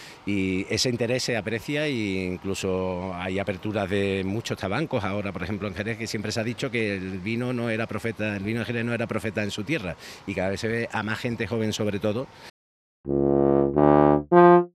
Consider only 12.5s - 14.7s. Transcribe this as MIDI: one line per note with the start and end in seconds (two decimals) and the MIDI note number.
13.07 13.69 37
13.75 14.15 38
14.32 14.57 53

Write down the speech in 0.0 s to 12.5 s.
Y ese interés se aprecia e incluso hay aperturas de muchos tabancos ahora, por ejemplo en Jerez, que siempre se ha dicho que el vino no era profeta, el vino de Jerez no era profeta en su tierra y cada vez se ve a más gente joven sobre todo